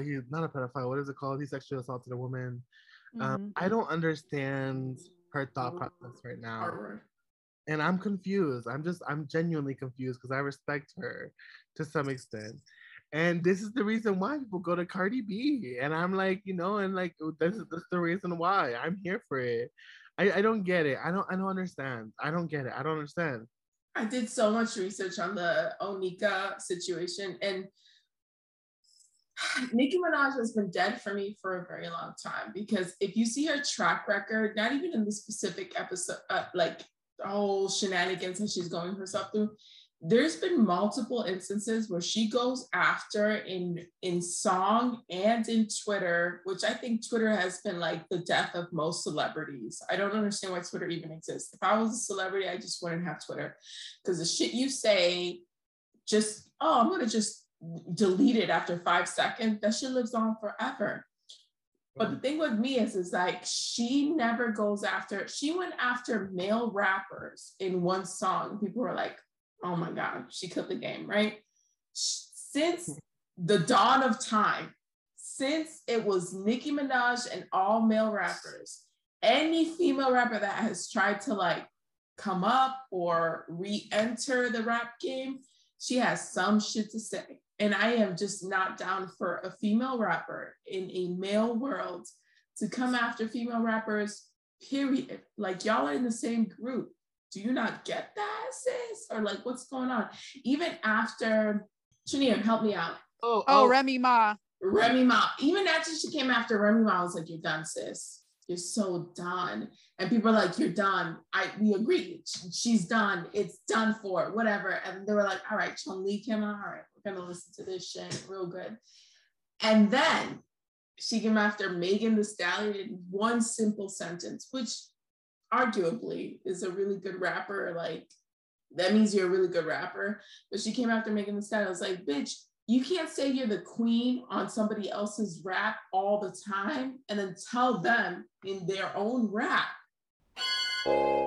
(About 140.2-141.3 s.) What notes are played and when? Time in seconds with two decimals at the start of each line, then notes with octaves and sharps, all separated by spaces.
140.37 C6 F#6 G#6
140.86 C#2 C5 G#5